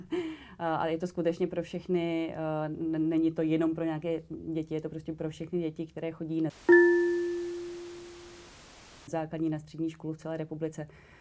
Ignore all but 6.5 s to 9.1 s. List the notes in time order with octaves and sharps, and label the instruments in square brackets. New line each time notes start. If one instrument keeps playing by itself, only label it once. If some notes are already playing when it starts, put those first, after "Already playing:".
[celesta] F4 A6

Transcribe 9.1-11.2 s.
základní, na střední školu v celé republice